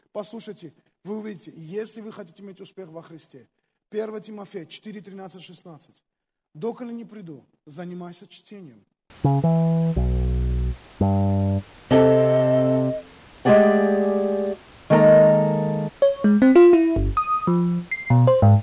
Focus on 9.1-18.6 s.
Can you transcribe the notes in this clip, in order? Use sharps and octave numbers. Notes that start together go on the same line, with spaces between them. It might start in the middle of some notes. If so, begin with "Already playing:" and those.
C#3
E3
B1
G2
C3 C4 A4 D#5
G#3 A3 G4 G#4 D5 F#5
D#3 G#3 A#3 A4 D5 A#5
C#5
G#3
C4
F4
E4
G1
D#6
F3
C7
B2
C5
G#2